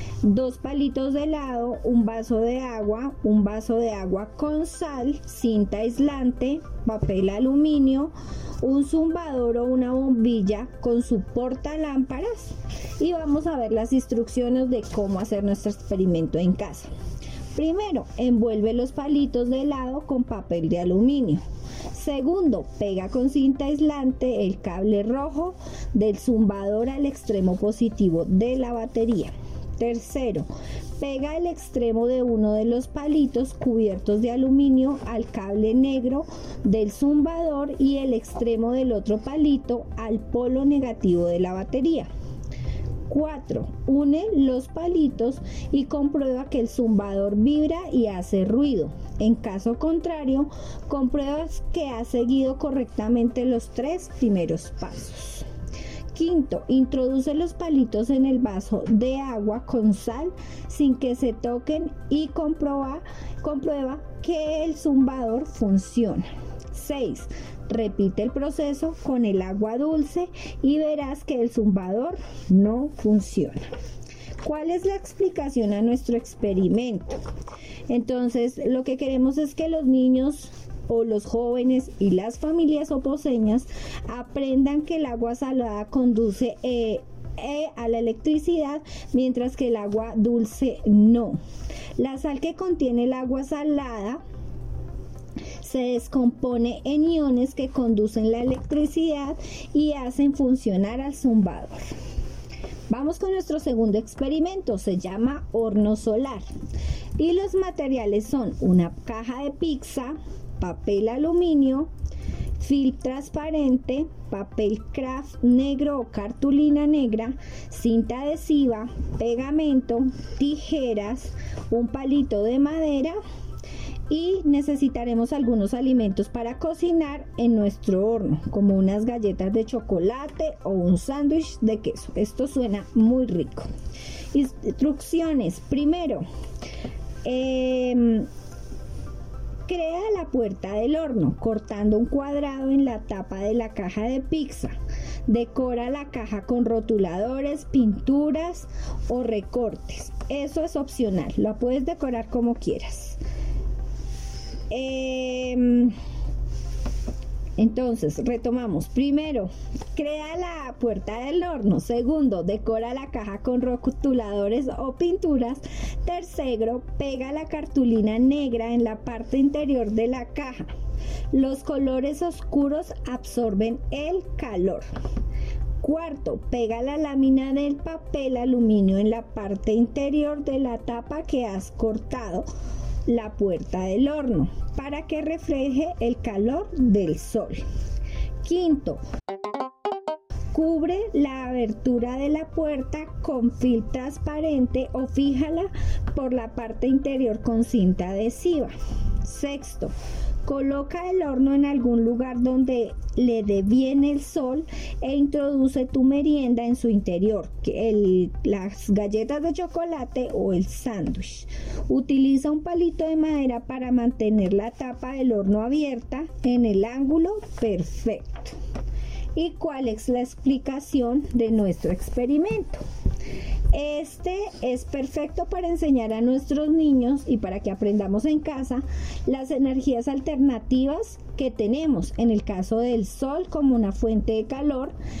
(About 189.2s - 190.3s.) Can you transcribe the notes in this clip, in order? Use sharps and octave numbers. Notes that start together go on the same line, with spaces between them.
G3
G#3
C#4
C4
G#4
G4
D#4